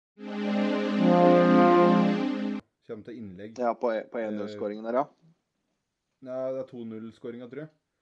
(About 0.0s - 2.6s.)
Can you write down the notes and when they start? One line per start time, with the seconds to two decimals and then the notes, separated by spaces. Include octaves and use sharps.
0.15 G#3 C4 D4
1.00 F3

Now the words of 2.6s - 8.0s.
da. Kommer til innlegg. Ja, på, på 1-0-skåringen der, ja. Nei, det er 2-0-skåringa, tror jeg.